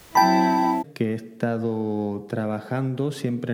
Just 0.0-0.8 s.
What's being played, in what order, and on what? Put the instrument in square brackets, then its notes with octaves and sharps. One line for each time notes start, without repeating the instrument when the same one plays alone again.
[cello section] F#3 C4 E4 [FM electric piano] G5 B5 [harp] A5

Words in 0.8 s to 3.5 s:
que he estado trabajando siempre